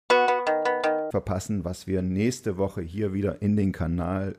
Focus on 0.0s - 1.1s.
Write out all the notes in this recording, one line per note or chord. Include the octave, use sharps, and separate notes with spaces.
B3 F#4
B3
D#3
B3
D#3